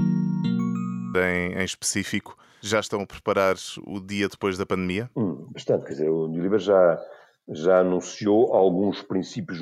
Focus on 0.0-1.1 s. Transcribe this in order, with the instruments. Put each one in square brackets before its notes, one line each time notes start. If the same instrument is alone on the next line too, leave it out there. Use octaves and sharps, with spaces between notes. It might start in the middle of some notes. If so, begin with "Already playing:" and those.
Already playing: [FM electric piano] D#3 F#3 A#3 A#5
B2 F#3 A#3
C#6
D#6